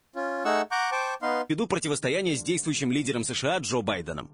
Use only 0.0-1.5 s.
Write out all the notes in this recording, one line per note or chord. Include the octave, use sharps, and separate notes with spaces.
C#4 F4
A3 D#4 G#4 F#5 C#6 E6
F#5 A#5 C#6 D6 G6
C5 G5 A5 C#6 D6
B3 D#4 B4 F5 C6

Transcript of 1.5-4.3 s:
виду противостояние с действующим лидером США Джо Байденом.